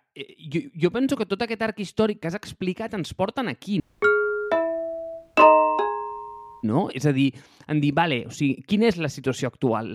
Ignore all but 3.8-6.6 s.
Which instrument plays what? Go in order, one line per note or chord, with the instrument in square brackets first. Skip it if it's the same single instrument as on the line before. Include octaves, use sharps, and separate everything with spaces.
[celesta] G#4 F6
[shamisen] E4 [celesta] E5
[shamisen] D#4 A4 D#5 [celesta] A#5 C6 E7
[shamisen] G#4